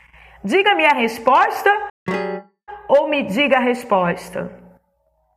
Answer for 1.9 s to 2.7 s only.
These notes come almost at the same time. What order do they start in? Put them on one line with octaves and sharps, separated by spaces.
F#3 G3 G#4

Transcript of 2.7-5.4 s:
ou me diga a resposta?